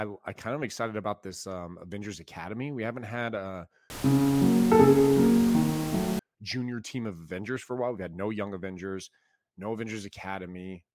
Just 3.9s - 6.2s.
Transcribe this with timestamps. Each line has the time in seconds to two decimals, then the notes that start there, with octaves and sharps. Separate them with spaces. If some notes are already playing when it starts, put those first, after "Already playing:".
4.04 C#3
4.41 F#3 A#3
4.72 A4
4.79 C#3 G#4
5.16 F#3 A#3
5.55 D#3
5.92 F#3 A3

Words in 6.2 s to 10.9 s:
junior team of Avengers for a while. We've had no young Avengers, no Avengers Academy.